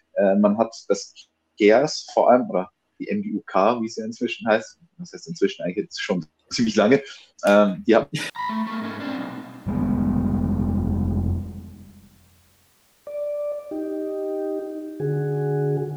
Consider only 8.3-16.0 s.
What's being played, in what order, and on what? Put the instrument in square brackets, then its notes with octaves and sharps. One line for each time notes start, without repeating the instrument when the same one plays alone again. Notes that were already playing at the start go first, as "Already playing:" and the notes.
[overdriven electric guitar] A#5 B5
A3
A3 A#3
G#2 C#4
C4 D4
B1
[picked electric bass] F1 G3 G#3 B3
[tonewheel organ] D5
D#4 G4
D3 F#4 G#4